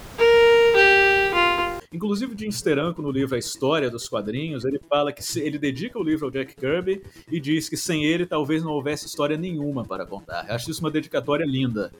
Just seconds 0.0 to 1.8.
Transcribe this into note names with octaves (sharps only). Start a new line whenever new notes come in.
A#4
G4
F4